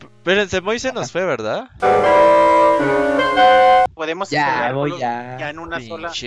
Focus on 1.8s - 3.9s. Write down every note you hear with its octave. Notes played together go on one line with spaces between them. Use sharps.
D#2 G#2 G3 B4 D5 F#5
E4 A#4 C5 D5
C#3 D4
C5
C5 F#5